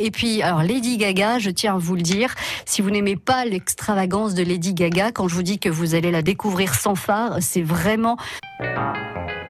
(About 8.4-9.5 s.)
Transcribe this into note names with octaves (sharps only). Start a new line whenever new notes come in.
G5
B1 D4 F#4
A2 C#3 G3
G#4
F2
G#4 B4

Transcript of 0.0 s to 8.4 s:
Et puis, alors Lady Gaga, je tiens à vous le dire, si vous n'aimez pas l'extravagance de Lady Gaga, quand je vous dis que vous allez la découvrir sans phare, c'est vraiment